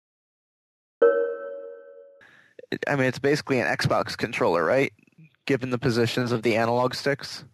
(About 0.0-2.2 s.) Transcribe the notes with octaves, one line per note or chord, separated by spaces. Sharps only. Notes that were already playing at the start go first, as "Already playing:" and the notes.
A#4 C#5